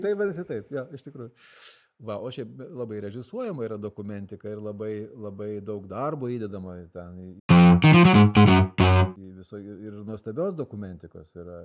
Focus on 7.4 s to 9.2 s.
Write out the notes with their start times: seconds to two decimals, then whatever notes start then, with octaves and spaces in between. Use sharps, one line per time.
7.50 F2 F3
7.84 D#3
7.94 F3
8.05 F#3
8.15 G#2 G#3
8.36 G#2 G#3
8.48 F#2 F#3
8.80 F#2 F#3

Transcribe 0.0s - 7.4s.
Tai vadinasi taip, ja, iš tikrųjų. Va, o šiaip labai režisuojama yra dokumentika ir labai, labai daug darbo įdedama ten, į,